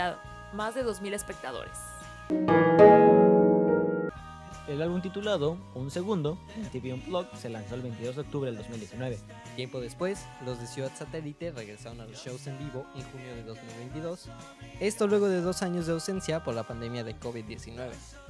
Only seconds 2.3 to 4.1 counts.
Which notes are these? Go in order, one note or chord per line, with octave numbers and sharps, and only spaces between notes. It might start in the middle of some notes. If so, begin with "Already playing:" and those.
Already playing: F#3 D#4
E3 A#4
G#3 A#3
F#3
D#4
A#4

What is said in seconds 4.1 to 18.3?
El álbum titulado Un Segundo, MTV Unplugged, se lanzó el 22 de octubre del 2019. Tiempo después, los de Ciudad Satélite regresaron a los shows en vivo en junio de 2022, esto luego de dos años de ausencia por la pandemia de COVID-19.